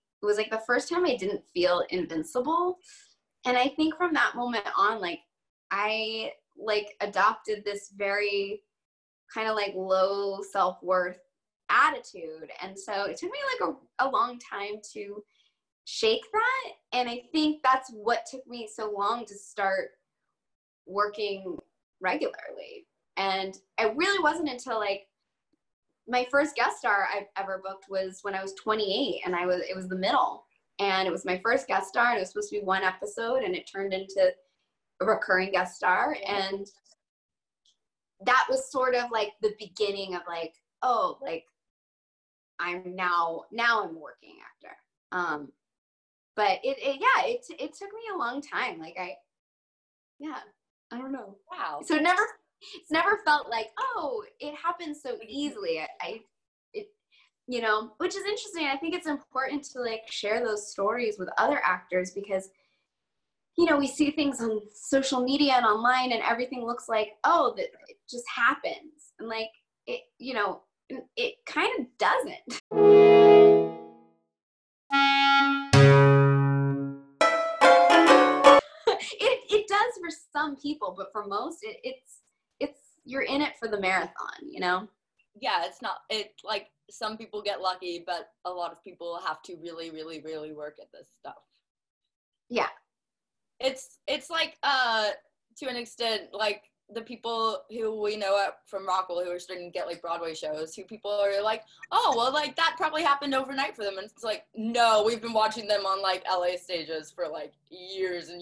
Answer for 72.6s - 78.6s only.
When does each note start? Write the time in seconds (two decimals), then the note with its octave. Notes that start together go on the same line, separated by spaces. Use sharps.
72.73 E3 A#3 G#4
74.92 C#4
75.73 C#3
77.21 E5
77.61 C#4 C5 F5
77.90 E4 F4 G#4
78.07 D3 F#4 C5 C#5
78.44 D3 C#5 C#6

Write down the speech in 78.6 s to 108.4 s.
it, it does for some people but for most it, it's it's you're in it for the marathon you know yeah, it's not it like some people get lucky, but a lot of people have to really, really, really work at this stuff. Yeah. It's it's like uh to an extent like the people who we know at, from Rockwell who are starting to get like Broadway shows, who people are like, oh well, like that probably happened overnight for them, and it's like, no, we've been watching them on like LA stages for like years and